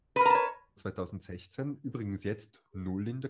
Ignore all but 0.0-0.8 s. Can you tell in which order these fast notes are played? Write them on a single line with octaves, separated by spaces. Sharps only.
B4 A#4 A#5 A5 C#5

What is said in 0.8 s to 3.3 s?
2016, übrigens jetzt null in der